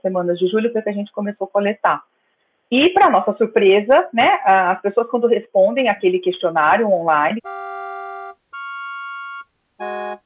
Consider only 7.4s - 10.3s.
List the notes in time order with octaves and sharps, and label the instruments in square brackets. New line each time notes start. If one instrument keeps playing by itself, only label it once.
[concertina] G4 F5
C#6 F6
G#3 F#4 G#5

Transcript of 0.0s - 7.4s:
semanas de julho foi que a gente começou a coletar. E, para nossa surpresa, né, as pessoas, quando respondem aquele questionário online,